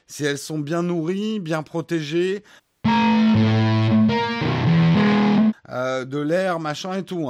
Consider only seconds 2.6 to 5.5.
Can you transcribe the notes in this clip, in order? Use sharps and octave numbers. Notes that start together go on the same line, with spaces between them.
A3 A#5
A2
A#3
B2 D#3
E2
G#3 B3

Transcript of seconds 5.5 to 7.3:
euh, de l'air, machin et tout.